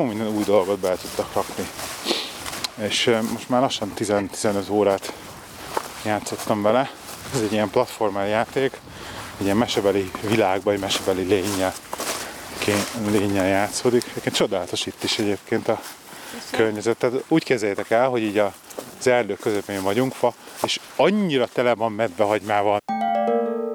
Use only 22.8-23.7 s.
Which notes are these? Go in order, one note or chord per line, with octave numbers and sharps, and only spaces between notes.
A3 G5
F5
A3
D5
A#3 A#4
A4